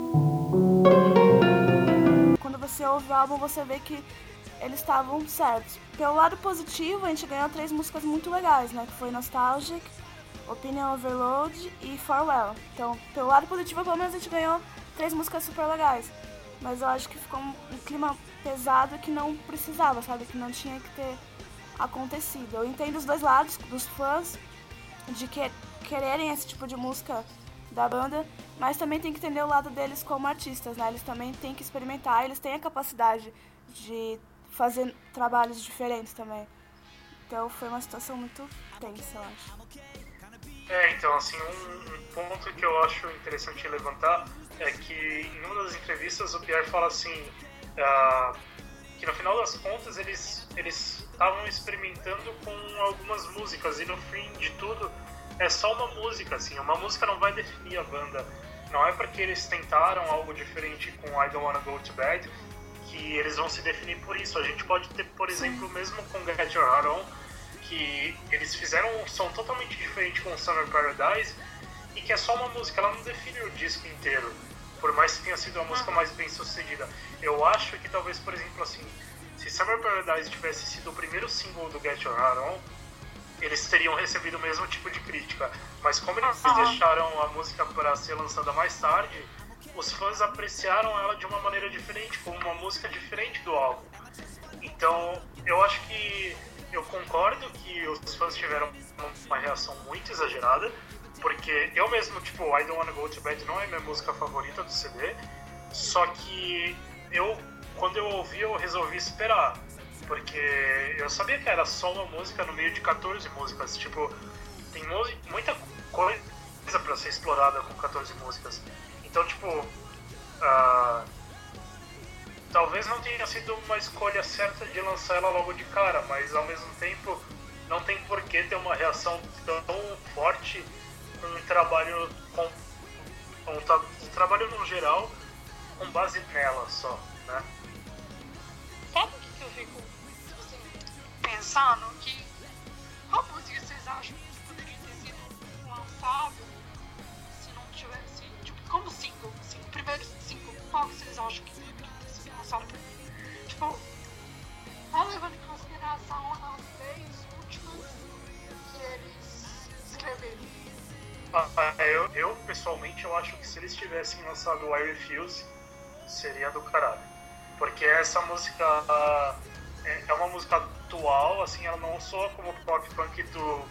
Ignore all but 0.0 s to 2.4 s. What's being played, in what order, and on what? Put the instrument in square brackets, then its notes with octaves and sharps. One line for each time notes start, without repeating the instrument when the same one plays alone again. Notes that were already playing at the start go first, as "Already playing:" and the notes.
Already playing: [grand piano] B3 E4
D3
F#3
[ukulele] C#5
[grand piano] G3 [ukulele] C5
[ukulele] A#4
[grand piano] C3
[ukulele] F4
[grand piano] C3 [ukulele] F4
[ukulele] E4
[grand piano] E3 [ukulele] D4